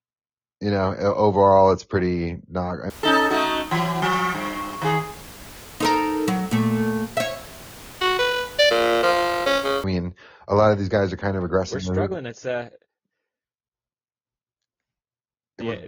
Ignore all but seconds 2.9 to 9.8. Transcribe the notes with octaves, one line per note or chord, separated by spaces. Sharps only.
C#4 D#4 A4
A3 D#4 F#4
E3 F#3
F3
G2
D#3 G#4
D#4 A4 A#4
F#3
A#2 A3
C#5 E5
F#4
B4
D5
A#2
F3
C#4
C#3